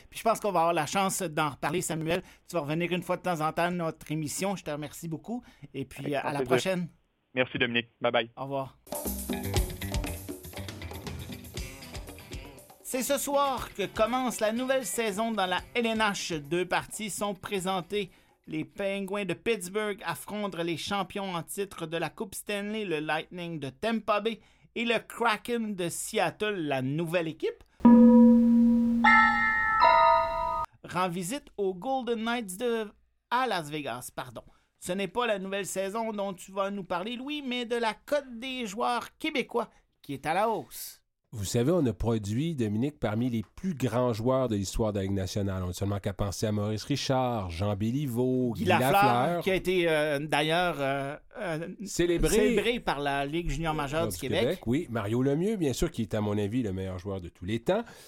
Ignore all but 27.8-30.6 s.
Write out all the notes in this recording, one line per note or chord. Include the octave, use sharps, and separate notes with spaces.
A#3
G#5 A5 E6 A6 A#6 C7
E5 A#5 B5 D#6